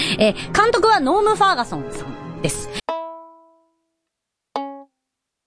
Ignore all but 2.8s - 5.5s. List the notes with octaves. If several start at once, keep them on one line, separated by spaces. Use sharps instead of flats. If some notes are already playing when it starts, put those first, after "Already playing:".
E4
C#4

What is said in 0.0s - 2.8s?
え、監督はノーム・ファーガソンさん。です。